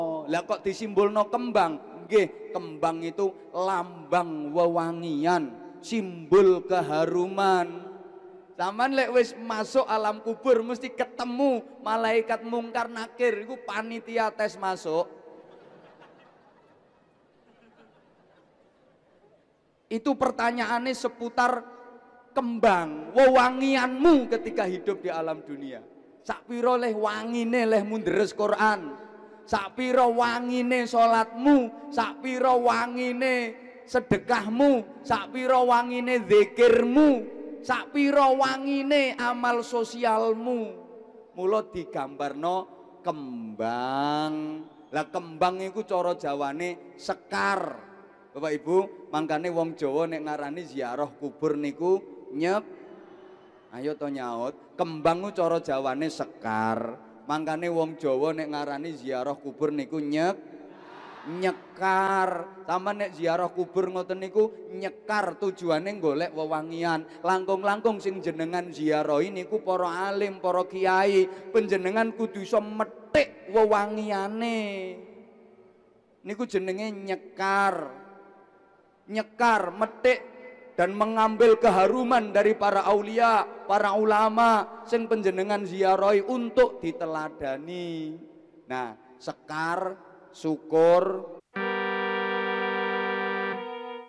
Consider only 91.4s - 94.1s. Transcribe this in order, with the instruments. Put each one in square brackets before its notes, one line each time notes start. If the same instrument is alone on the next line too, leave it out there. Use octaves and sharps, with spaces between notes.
[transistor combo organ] G3 [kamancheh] B3 A#4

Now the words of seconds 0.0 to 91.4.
Lah kok disimbolno kembang? Nggih, kembang itu lambang wewangian, simbol keharuman. Zaman lek wis masuk alam kubur mesti ketemu malaikat mungkar nakir iku panitia tes masuk. Itu pertanyaannya seputar kembang, wewangianmu ketika hidup di alam dunia. Sakpiro leh wangine leh munderes Quran. Sakpiro wangine salatmu, sakpiro wangine sedekahmu, sakpiro wangine zikirmu, sakpiro wangine amal sosialmu. Mula digambarno kembang. Lah kembang iku cara Jawane sekar. Bapak Ibu, mangkane wong Jawa nek ngarani ziarah kubur niku nyek. Ayo to nyaut, kembang ku cara Jawane sekar. Mangkane wong Jawa nek ngarani ziarah kubur niku nyek nyekar. Sama nek ziarah kubur ngoten niku nyekar tujuane golek wewangian. Langkung-langkung sing jenengan ziarahi niku para alim, para kiai, panjenengan kudu iso metik wewangiane. Niku jenenge nyekar nyekar, metik dan mengambil keharuman dari para aulia, para ulama sing penjenengan ziarahi untuk diteladani. Nah, sekar, syukur,